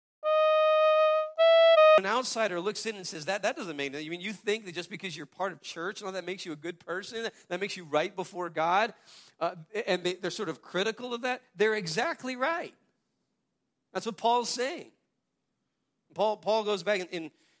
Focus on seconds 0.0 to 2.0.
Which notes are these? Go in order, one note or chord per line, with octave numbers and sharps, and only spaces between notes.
D#5
E5
D#5